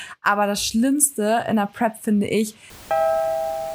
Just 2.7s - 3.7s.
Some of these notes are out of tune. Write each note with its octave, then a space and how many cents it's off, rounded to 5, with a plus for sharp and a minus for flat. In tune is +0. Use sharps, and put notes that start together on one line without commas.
E5 -25 G5 +30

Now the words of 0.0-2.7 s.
Aber das Schlimmste in der Prep, finde ich,